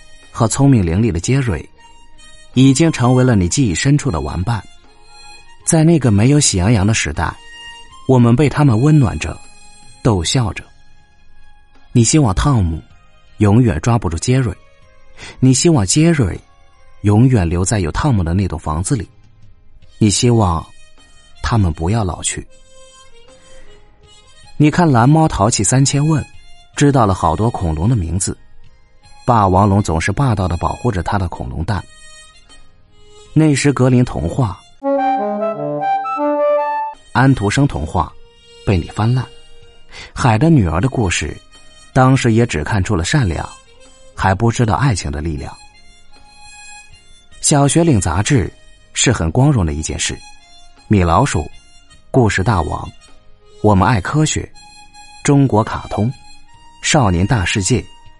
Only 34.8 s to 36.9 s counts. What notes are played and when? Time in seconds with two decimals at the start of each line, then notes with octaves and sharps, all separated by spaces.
34.84 C#4
34.98 G5
35.18 G#3
35.41 E5
35.54 D3
35.81 G5
36.05 E6
36.18 D4
36.38 D5
36.58 A5